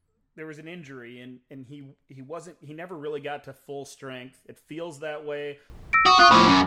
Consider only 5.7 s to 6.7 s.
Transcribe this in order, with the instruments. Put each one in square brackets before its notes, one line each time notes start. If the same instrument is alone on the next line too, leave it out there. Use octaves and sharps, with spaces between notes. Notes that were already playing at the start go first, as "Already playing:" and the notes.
[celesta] E6 A#6 D7
[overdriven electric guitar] F#4 [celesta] D#6
[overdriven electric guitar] F4 [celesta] C#6 D#6 F#6
[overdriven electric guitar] A2 F3 [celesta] B5 D6
[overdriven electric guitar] F#2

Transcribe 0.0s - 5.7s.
there was an injury and and he he wasn't he never really got to full strength. It feels that way.